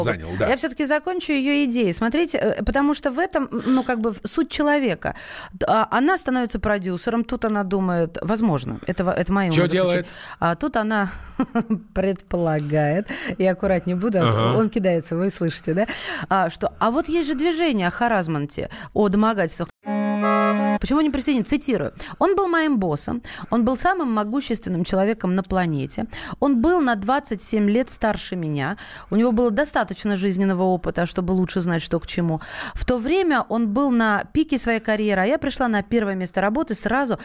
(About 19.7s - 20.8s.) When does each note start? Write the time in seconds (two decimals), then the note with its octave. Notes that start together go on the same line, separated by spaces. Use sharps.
19.85 G#3 C#4
20.22 G#4 C#5 E5
20.58 C#4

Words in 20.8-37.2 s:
Почему не присоединить? Цитирую. Он был моим боссом, он был самым могущественным человеком на планете, он был на 27 лет старше меня, у него было достаточно жизненного опыта, чтобы лучше знать, что к чему. В то время он был на пике своей карьеры, а я пришла на первое место работы сразу